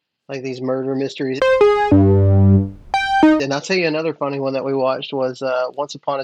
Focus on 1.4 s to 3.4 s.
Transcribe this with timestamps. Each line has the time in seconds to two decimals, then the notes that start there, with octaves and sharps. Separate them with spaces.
1.42 C5
1.61 G#4
1.91 G2
2.94 G5
3.23 D#4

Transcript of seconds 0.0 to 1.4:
like these murder mysteries.